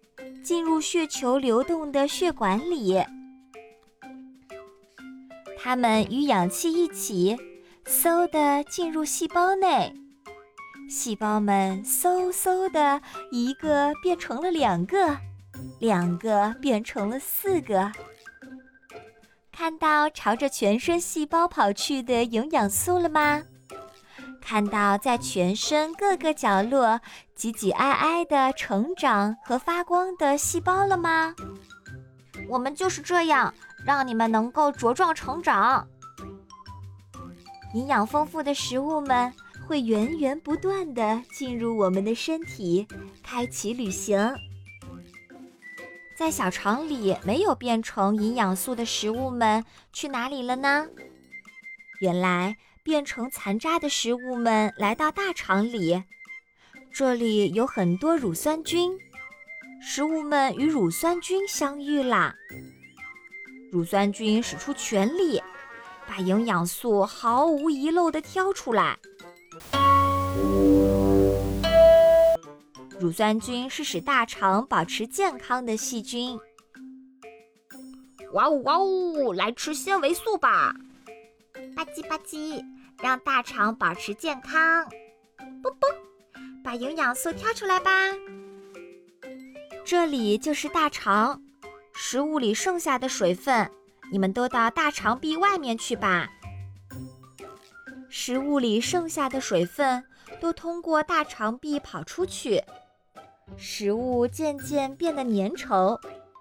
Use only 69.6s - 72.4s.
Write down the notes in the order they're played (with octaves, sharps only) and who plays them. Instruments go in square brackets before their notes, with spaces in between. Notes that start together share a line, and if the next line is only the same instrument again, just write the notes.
[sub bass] F#2 [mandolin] C#4 C#6
[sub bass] A1 [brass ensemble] G2
[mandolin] E4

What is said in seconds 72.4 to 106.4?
乳酸菌是使大肠保持健康的细菌。哇呜哇呜，来吃纤维素吧！吧唧吧唧，让大肠保持健康。啵啵，把营养素挑出来吧。这里就是大肠，食物里剩下的水分，你们都到大肠壁外面去吧。食物里剩下的水分都通过大肠壁跑出去。食物渐渐变得粘稠，